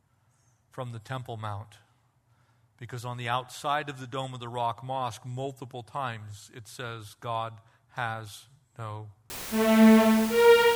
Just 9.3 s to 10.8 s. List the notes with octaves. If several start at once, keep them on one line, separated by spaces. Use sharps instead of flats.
A3
A#4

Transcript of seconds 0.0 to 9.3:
from the Temple Mount. Because on the outside of the Dome of the Rock Mosque, multiple times it says, God has no